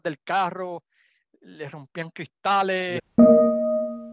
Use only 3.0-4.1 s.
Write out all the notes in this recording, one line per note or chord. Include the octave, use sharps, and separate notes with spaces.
A#3 D#5